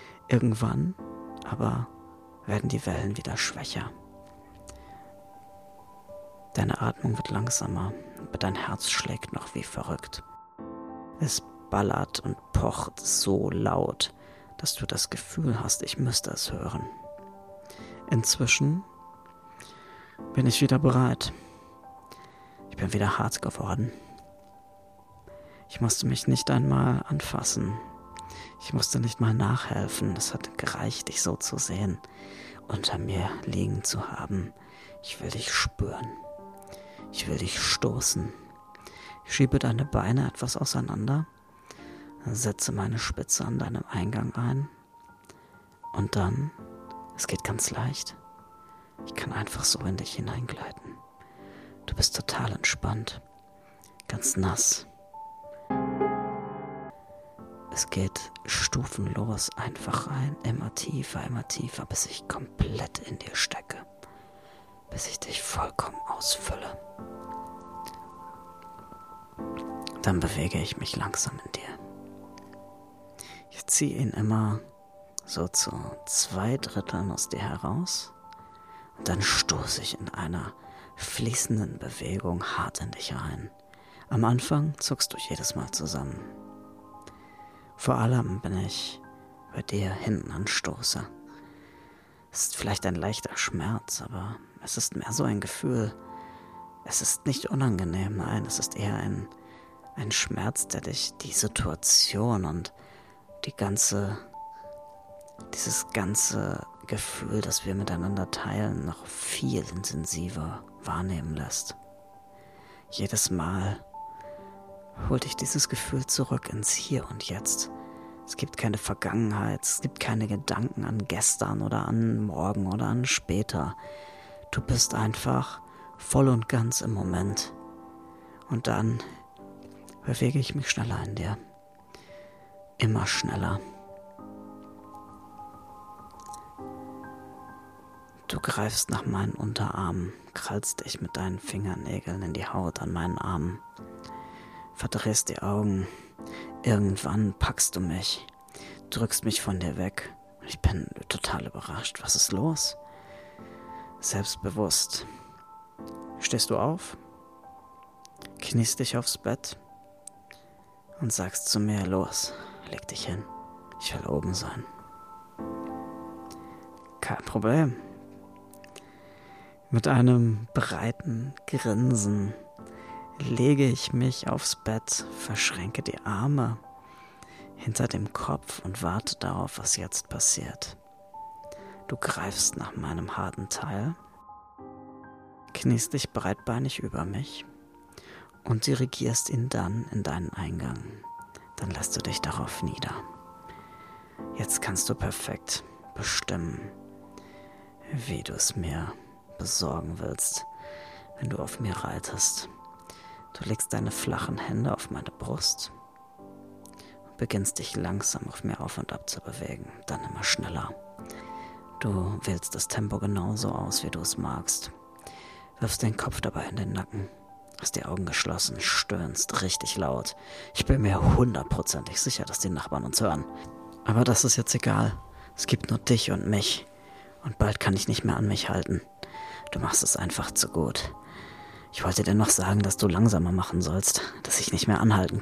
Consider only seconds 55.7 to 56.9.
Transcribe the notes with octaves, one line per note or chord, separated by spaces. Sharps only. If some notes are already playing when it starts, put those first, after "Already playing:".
Already playing: D2 C3 G3 C4 G#4
G#4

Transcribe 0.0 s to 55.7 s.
Irgendwann aber werden die Wellen wieder schwächer. Deine Atmung wird langsamer, aber dein Herz schlägt noch wie verrückt. Es ballert und pocht so laut, dass du das Gefühl hast, ich müsste es hören. Inzwischen bin ich wieder bereit. Ich bin wieder hart geworden. Ich musste mich nicht einmal anfassen. Ich musste nicht mal nachhelfen. Es hat gereicht, dich so zu sehen, unter mir liegen zu haben. Ich will dich spüren. Ich will dich stoßen. Ich schiebe deine Beine etwas auseinander, setze meine Spitze an deinem Eingang ein und dann, es geht ganz leicht, ich kann einfach so in dich hineingleiten. Du bist total entspannt, ganz nass.